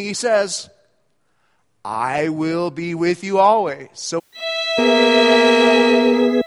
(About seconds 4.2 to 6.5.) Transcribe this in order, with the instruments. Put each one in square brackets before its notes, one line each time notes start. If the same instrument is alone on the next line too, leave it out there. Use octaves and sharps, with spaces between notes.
[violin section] E5 B6
[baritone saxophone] A#3 [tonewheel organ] B3 G#4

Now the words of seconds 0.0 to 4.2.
he says? I will be with you always. So